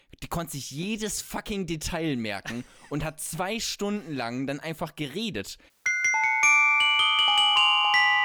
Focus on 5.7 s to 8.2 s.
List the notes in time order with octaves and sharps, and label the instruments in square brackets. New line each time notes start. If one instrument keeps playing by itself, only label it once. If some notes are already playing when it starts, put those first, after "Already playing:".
[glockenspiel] F#6 C7
C7
A5
C#7
D6 D7
A5
F#7
D#6 G7
F#7
G#5
F#7
C6 F7
G#5
B6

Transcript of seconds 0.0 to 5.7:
die konnte sich jedes fucking Detail merken und hat zwei Stunden lang dann einfach geredet,